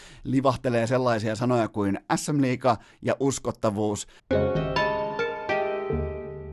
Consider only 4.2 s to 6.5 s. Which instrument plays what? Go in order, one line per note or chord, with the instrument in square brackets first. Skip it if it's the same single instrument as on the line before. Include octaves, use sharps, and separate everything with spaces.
[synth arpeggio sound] F2 C#3 G#3 [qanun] C#4 F#4 [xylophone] C5
[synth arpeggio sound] G#1 [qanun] G4 D#5 E5
[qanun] G#3 D#5 C#6 [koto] A5 [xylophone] B5
[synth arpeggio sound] A#4 C#7 [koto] A5
[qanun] G#3 D#5 E5 [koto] G4
[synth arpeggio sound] D#2 D3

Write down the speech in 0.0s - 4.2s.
livahtelee sellaisia sanoja kuin SM Liiga ja uskottavuus.